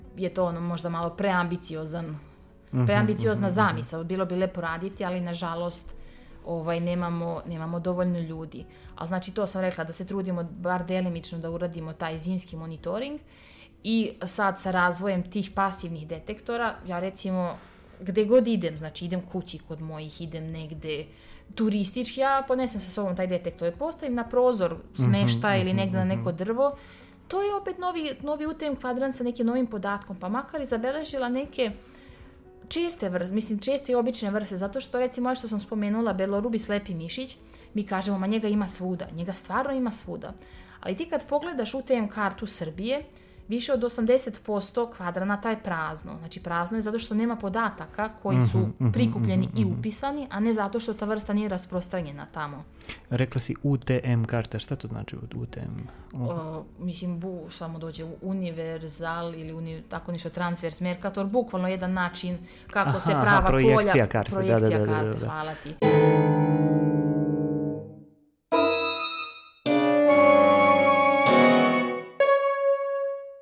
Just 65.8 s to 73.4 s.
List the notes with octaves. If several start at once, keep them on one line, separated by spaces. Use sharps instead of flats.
D#2 G#2 D3 D#3 A4 B4
E4 A#4 B5 D#6 E6
C#3 D4
G#2 F#3 C#4 C#6
D#3 E3 G#3 B3 C4 F#4
C#5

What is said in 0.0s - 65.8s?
je to ono možda malo preambiciozan, mhm, preambiciozna mhm, mhm. zamisao, bilo bi lepo raditi, ali nažalost ovaj, nemamo, nemamo dovoljno ljudi. Ali znači to sam rekla da se trudimo bar delimično da uradimo taj zimski monitoring i sad sa razvojem tih pasivnih detektora, ja recimo gde god idem, znači idem kući kod mojih, idem negde turistički, ja ponesem sa sobom taj detektor i postavim na prozor smešta mm -hmm, ili negde mm -hmm. na neko drvo to je opet novi, novi UTM kvadrant sa nekim novim podatkom, pa makar i zabeležila neke česte vrste, mislim česte i obične vrste, zato što recimo ovo što sam spomenula, belorubi slepi mišić, mi kažemo, ma njega ima svuda, njega stvarno ima svuda. Ali ti kad pogledaš UTM kartu Srbije, više od 80% kvadranata je prazno. Znači prazno je zato što nema podataka koji su Mhm, mhm, prikupljeni mhm, i upisani, a ne zato što ta vrsta nije rasprostranjena tamo. Rekla si UTM karta, šta to znači UTM? O, mislim, bu, samo dođe u univerzal ili uni, tako nešto transfers mercator, bukvalno jedan način kako Aha, se prava projekcija polja, karte, da, projekcija da, da, da, karte, da. hvala ti.